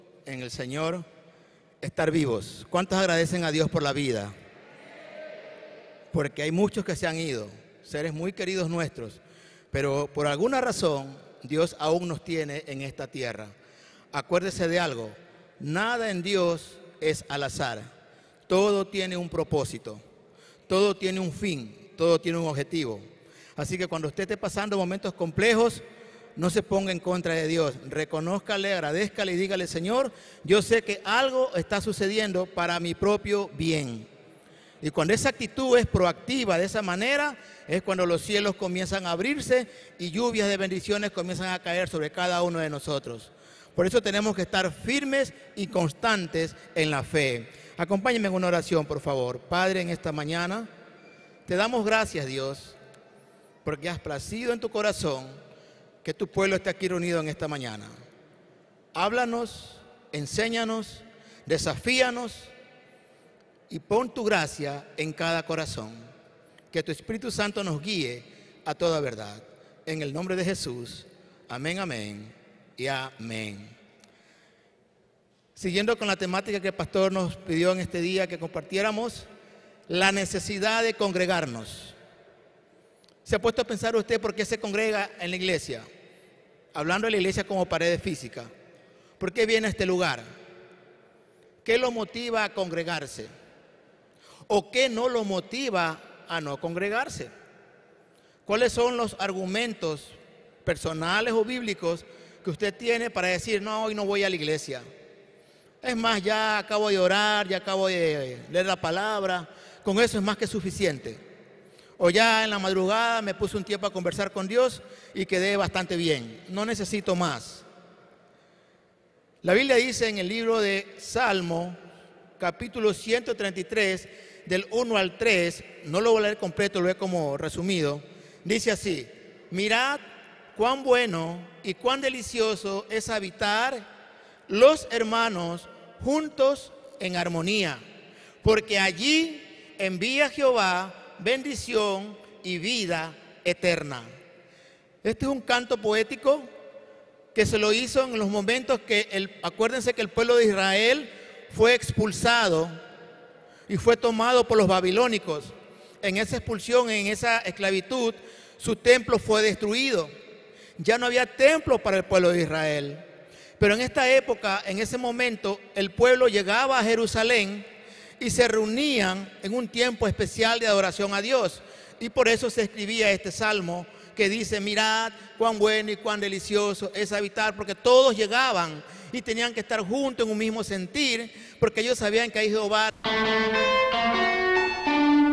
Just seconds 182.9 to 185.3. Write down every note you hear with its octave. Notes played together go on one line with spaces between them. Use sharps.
A3
A3
C5
A#3
F#4
A5
D4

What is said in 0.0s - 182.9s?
en el Señor estar vivos. ¿Cuántos agradecen a Dios por la vida? Porque hay muchos que se han ido, seres muy queridos nuestros, pero por alguna razón Dios aún nos tiene en esta tierra. Acuérdese de algo, nada en Dios es al azar, todo tiene un propósito, todo tiene un fin, todo tiene un objetivo. Así que cuando usted esté pasando momentos complejos, no se ponga en contra de Dios, reconózcale, agradezcale y dígale, Señor, yo sé que algo está sucediendo para mi propio bien. Y cuando esa actitud es proactiva de esa manera, es cuando los cielos comienzan a abrirse y lluvias de bendiciones comienzan a caer sobre cada uno de nosotros. Por eso tenemos que estar firmes y constantes en la fe. Acompáñenme en una oración, por favor. Padre, en esta mañana, te damos gracias, Dios, porque has placido en tu corazón que tu pueblo esté aquí reunido en esta mañana. Háblanos, enséñanos, desafíanos y pon tu gracia en cada corazón. Que tu Espíritu Santo nos guíe a toda verdad. En el nombre de Jesús. Amén, amén y amén. Siguiendo con la temática que el pastor nos pidió en este día que compartiéramos, la necesidad de congregarnos. ¿Se ha puesto a pensar usted por qué se congrega en la iglesia? Hablando de la iglesia como pared física. ¿Por qué viene a este lugar? ¿Qué lo motiva a congregarse? ¿O qué no lo motiva a no congregarse? ¿Cuáles son los argumentos personales o bíblicos que usted tiene para decir, no, hoy no voy a la iglesia? Es más, ya acabo de orar, ya acabo de leer la palabra, con eso es más que suficiente. O ya en la madrugada me puse un tiempo a conversar con Dios y quedé bastante bien. No necesito más. La Biblia dice en el libro de Salmo, capítulo 133, del 1 al 3, no lo voy a leer completo, lo he como resumido, dice así, mirad cuán bueno y cuán delicioso es habitar los hermanos juntos en armonía, porque allí envía Jehová bendición y vida eterna. Este es un canto poético que se lo hizo en los momentos que, el, acuérdense que el pueblo de Israel fue expulsado y fue tomado por los babilónicos. En esa expulsión, en esa esclavitud, su templo fue destruido. Ya no había templo para el pueblo de Israel. Pero en esta época, en ese momento, el pueblo llegaba a Jerusalén y se reunían en un tiempo especial de adoración a Dios. Y por eso se escribía este salmo que dice, mirad cuán bueno y cuán delicioso es habitar, porque todos llegaban y tenían que estar juntos en un mismo sentir, porque ellos sabían que a Jehová